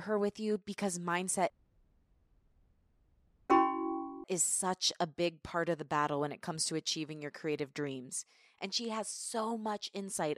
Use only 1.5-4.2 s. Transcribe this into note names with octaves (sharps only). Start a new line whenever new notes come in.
C#4 E4 F#4 G5 B5 C#6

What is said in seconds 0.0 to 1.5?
her with you because mindset